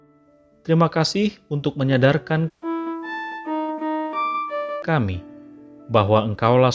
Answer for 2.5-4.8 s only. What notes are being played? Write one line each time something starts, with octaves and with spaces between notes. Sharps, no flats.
E4
A5
D#4
D#4
D6
D5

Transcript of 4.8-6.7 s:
kami bahwa Engkaulah